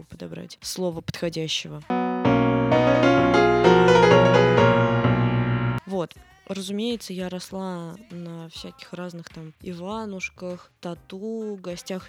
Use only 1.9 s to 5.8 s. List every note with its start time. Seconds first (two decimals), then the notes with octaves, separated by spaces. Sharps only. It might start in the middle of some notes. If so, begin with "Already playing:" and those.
Already playing: F#3 B3
2.25 B1 A#3 C#4
2.71 B2 B3 D#4
2.87 C#4
2.95 D#4
3.03 C#4 F4
3.18 B1
3.34 F4 G#4
3.64 F3 F#4 A#4
3.88 B4
3.95 A#4
4.02 G#4 B4
4.11 B1 A#4 C#5
4.25 C#5
4.34 G#4 B4
4.57 A#2 A#4 C#5
5.04 B1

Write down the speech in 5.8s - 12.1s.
Вот. Разумеется, я росла на всяких разных там Иванушках, Тату, Гостях